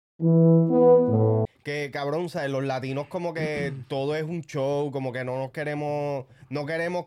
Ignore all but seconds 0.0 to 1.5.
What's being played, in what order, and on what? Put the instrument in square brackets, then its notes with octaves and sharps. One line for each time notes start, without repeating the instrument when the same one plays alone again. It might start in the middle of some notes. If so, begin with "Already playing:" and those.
[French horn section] E3
B3
A2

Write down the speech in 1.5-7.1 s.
que cabrón, ¿sabes? Los latinos como que todo es un show, como que no nos queremos, no queremos